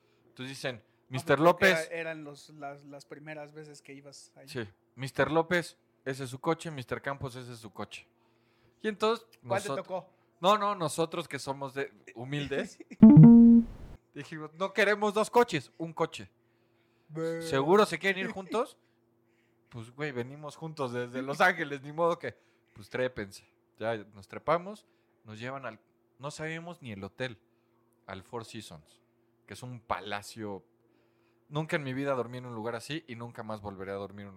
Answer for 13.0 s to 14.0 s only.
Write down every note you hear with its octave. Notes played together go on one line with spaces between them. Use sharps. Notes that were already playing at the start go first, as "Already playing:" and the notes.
A3
D4
D#3
A#3